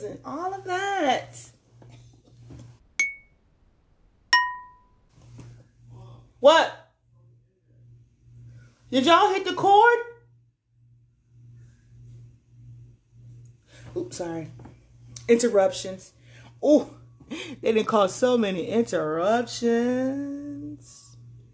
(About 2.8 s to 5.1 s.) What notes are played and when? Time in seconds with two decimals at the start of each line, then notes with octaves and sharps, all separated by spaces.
3.00 C#7
4.33 B5 A#6